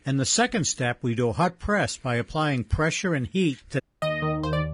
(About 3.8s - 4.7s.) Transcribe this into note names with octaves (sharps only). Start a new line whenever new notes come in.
D#2 D#5
D#3
D#2 C5
D5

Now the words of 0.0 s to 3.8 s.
In the second step, we do a hot press by applying pressure and heat to